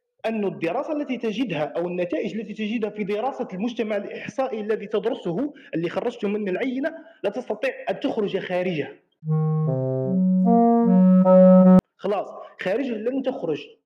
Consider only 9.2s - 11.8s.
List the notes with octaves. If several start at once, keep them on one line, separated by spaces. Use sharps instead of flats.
D#3
C3
F#3
A#3
F#3
F#3
F#3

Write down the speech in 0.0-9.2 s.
أن الدراسة التي تجدها أو النتائج التي تجدها في دراسة المجتمع الإحصائي الذي تدرسه اللي خرجت من العينة لا تستطيع أن تخرج خارجه